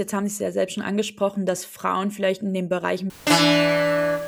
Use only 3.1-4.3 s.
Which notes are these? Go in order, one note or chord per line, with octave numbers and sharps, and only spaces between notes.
E3 D4